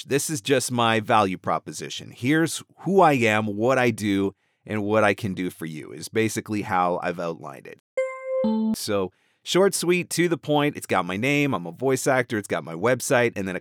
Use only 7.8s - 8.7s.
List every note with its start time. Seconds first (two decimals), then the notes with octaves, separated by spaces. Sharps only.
7.97 C5
8.44 A3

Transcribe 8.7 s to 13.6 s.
So Short, sweet, to the point. It's got my name, I'm a voice actor, it's got my website, and then a